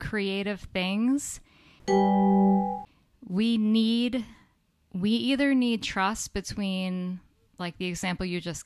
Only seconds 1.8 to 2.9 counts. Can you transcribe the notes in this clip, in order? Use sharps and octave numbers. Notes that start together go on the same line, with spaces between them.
G3 B4 G5 G#5